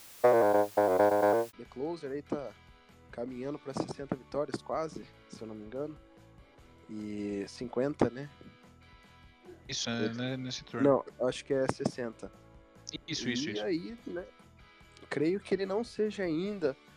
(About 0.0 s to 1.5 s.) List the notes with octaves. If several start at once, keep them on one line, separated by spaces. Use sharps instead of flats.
B2
A#2
G#2
G#2
G#2
F#2
G#2
G#2
G#2
A#2